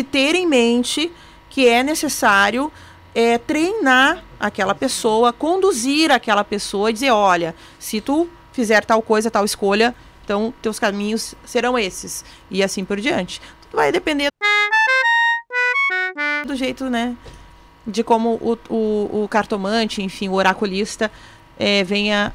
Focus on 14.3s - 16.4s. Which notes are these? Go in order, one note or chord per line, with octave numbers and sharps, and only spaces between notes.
G#4
A5
C5
A#5
B4
C#6
F#4
D4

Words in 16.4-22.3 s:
do jeito, né? De como o, o, o cartomante, enfim, o oraculista é, venha